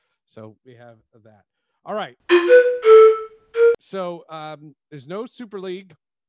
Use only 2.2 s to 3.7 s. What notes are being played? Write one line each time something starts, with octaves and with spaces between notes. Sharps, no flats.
F4
B4
A4
A#4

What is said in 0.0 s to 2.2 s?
So we have that. All right.